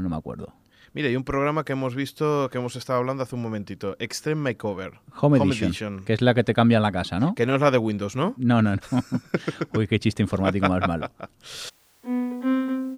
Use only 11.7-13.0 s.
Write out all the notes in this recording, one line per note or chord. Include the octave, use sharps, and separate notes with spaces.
B3
C4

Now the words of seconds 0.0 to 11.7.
no me acuerdo. Mira, hay un programa que hemos visto, que hemos estado hablando hace un momentito, Extreme Makeover. Home, Edition, que es la que te cambia la casa, ¿no? Que no es la de Windows, ¿no? No, no, no. Uy, qué chiste informático más malo.